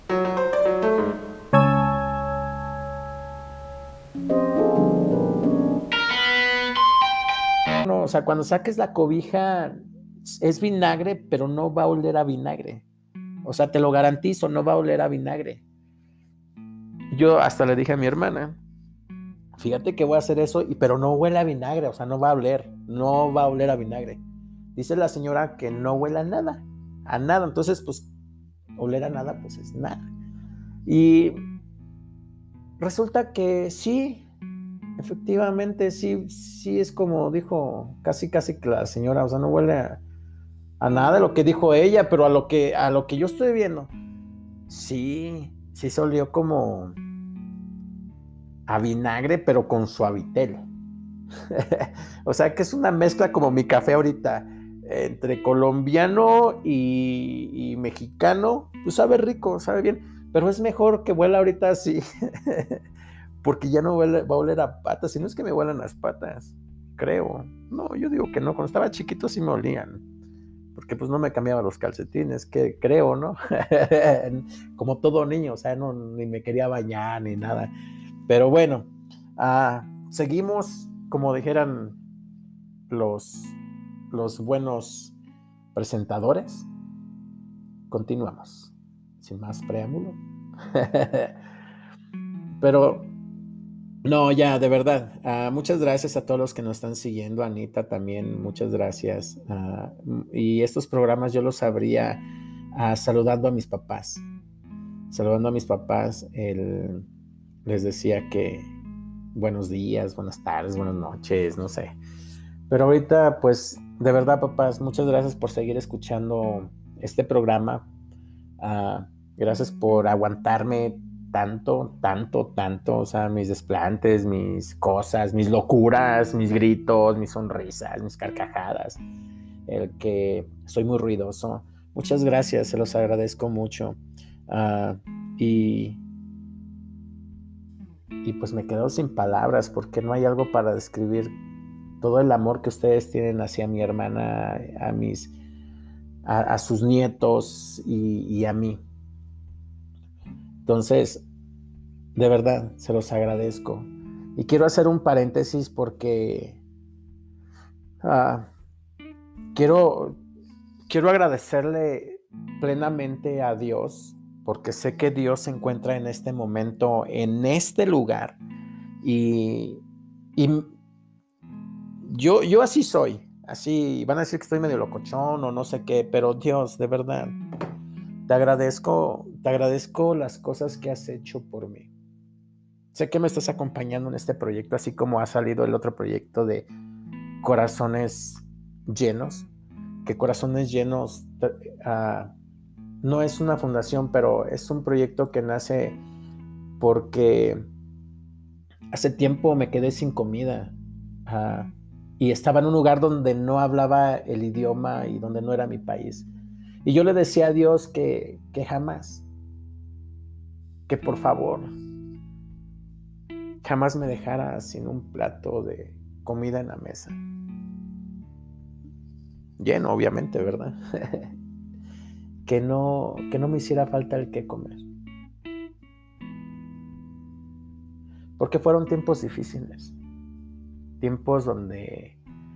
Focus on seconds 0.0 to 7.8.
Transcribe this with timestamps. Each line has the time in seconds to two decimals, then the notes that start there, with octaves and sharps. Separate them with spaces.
0.09 F#3
0.25 F#3
0.37 C5
0.53 D5
0.65 F#3
0.82 A3
0.98 G#2
1.53 C#2 C#5 G#5 A5 E6 G#6
4.15 F3 C#4
4.30 C4 C#4 G4 C5 D#5
4.55 B3 D#4 F4 G#4 A4
4.75 D3 F3 G3 B3 D4
5.11 A#2 G4 A#4 B4
5.43 B3 C#4 D4 C#5 D#5
5.93 A#4
6.10 B3
6.77 C6
7.02 G5
7.30 G5
7.67 D#2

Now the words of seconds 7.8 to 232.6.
no, o sea, cuando saques la cobija es vinagre, pero no va a oler a vinagre. O sea, te lo garantizo, no va a oler a vinagre yo hasta le dije a mi hermana, fíjate que voy a hacer eso, pero no huele a vinagre, o sea, no va a oler, no va a oler a vinagre. Dice la señora que no huele a nada, a nada. Entonces, pues, oler a nada, pues es nada. Y resulta que sí, efectivamente, sí, sí es como dijo casi, casi que la señora, o sea, no huele a, nada lo que dijo ella, pero a lo que, a lo que yo estoy viendo, sí, sí se olió como a vinagre, pero con suavitel. o sea que es una mezcla como mi café ahorita, entre colombiano y, mexicano. Pues sabe rico, sabe bien, pero es mejor que huela ahorita así, porque ya no va a oler a patas, si no es que me huelan las patas, creo. No, yo digo que no, cuando estaba chiquito sí me olían porque pues no me cambiaba los calcetines, que creo, ¿no? Como todo niño, o sea, no, ni me quería bañar ni nada. Pero bueno, ah, seguimos, como dijeran los, los buenos presentadores. Continuamos, sin más preámbulo. Pero no, ya, de verdad. Ah, muchas gracias a todos los que nos están siguiendo. Anita también, muchas gracias. Ah, y estos programas yo los abría ah, saludando a mis papás. Saludando a mis papás, les decía que buenos días, buenas tardes, buenas noches, no sé. Pero ahorita, pues, de verdad, papás, muchas gracias por seguir escuchando este programa. gracias por aguantarme tanto, tanto, tanto, o sea, mis desplantes, mis cosas, mis locuras, mis gritos, mis sonrisas, mis carcajadas, el que soy muy ruidoso. Muchas gracias, se los agradezco mucho. Ah, y, y pues me quedo sin palabras porque no hay algo para describir todo el amor que ustedes tienen hacia mi hermana, a mis, a, sus nietos y, a mí. Entonces, de verdad, se los agradezco. Y quiero hacer un paréntesis porque ah, quiero, quiero agradecerle plenamente a Dios porque sé que Dios se encuentra en este momento, en este lugar. Y, y, yo, yo así soy. Así van a decir que estoy medio locochón o no sé qué, pero Dios, de verdad, te agradezco, te agradezco las cosas que has hecho por mí. Sé que me estás acompañando en este proyecto, así como ha salido el otro proyecto de Corazones Llenos, que Corazones Llenos uh, no es una fundación, pero es un proyecto que nace porque hace tiempo me quedé sin comida y estaba en un lugar donde no hablaba el idioma y donde no era mi país. Y yo le decía a Dios que, que jamás, que por favor, jamás me dejara sin un plato de comida en la mesa. Lleno, obviamente, ¿verdad? que, no, que no me hiciera falta el que comer. Porque fueron tiempos difíciles, tiempos donde